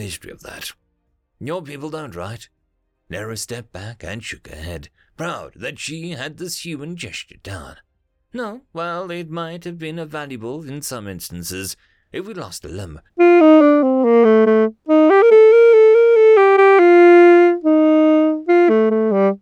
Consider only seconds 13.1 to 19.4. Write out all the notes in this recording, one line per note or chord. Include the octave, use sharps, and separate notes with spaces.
F4
D#4
D4
C4
A#3
A3
A3
D#4
G4
A#4
A4
A#4
A4
A#4
A4
G4
G4
F4
D#4
F4
A3
A3
G3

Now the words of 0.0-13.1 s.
history of that. Your people don't, right? Nera stepped back and shook her head, proud that she had this human gesture down. No, well, it might have been valuable in some instances. If we lost a limb,